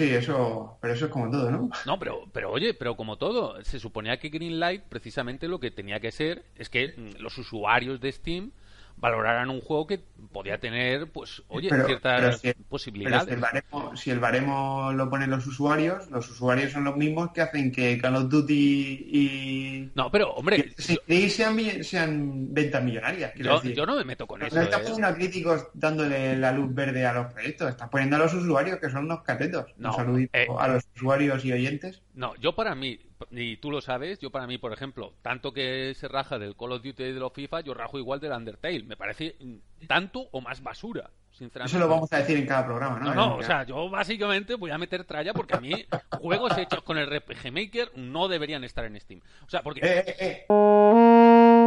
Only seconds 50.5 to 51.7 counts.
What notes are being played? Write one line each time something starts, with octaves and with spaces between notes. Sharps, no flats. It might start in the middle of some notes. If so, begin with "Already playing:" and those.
Already playing: G#3
A#3